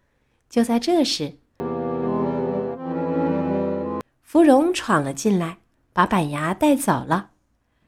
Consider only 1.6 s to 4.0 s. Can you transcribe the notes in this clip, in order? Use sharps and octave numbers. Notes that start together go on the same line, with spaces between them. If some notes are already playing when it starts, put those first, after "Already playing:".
Already playing: E2 C3 E3 A#3
G#3
G3
F3
G3
G#3
A#3
F2 E3 C4
C#4
E4
C#4
G3
G3
G#3